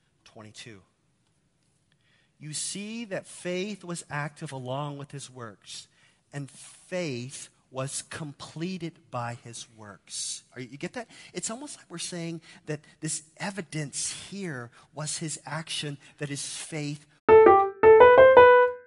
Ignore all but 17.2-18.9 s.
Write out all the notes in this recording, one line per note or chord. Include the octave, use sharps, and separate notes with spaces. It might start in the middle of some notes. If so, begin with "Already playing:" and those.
A4
G4
A4
B4
C5
B4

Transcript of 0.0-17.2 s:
22. You see that faith was active along with his works, and faith was completed by his works. Are you, you get that? It's almost like we're saying that this evidence here was his action, that his faith